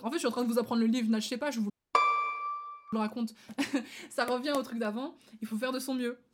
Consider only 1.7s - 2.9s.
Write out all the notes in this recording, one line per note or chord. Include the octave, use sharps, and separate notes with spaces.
D6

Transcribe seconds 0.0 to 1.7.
En fait, je suis en train de vous apprendre le livre, sais pas, je vous